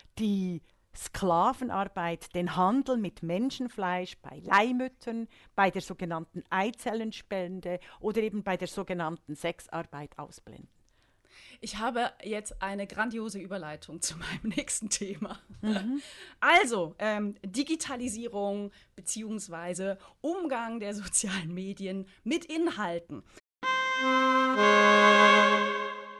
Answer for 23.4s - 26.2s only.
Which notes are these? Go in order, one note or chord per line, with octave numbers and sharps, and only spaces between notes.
C5
C4
G#3 C5 C#5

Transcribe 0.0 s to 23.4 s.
die Sklavenarbeit, den Handel mit Menschenfleisch bei Leihmüttern, bei der sogenannten Eizellenspende oder eben bei der sogenannten Sexarbeit ausblenden. Ich habe jetzt eine grandiose Überleitung zu meinem nächsten Thema. Mhm. Also, ähm, Digitalisierung bzw. Umgang der sozialen Medien mit Inhalten.